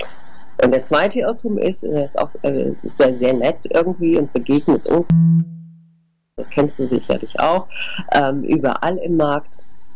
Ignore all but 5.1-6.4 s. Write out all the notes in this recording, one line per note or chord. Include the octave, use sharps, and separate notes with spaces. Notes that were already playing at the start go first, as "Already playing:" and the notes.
Already playing: E3